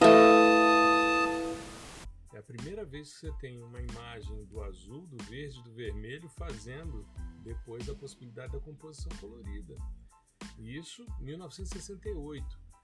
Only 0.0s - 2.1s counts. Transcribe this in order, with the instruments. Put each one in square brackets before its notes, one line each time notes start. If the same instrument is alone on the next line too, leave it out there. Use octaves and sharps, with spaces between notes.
[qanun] A3 D#5 [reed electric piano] E4 B4 F5 [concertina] A5 D#6